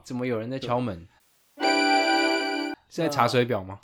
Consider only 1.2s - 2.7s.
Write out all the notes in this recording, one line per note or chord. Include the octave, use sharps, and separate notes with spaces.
D4 E4 G4 G5 F#6 D7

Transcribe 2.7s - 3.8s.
是在查水表吗？